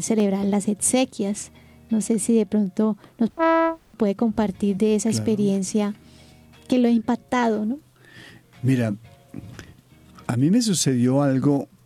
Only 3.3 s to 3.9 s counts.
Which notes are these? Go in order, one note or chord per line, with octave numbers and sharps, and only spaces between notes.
E4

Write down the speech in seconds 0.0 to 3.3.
celebrar las exequias. No sé si de pronto nos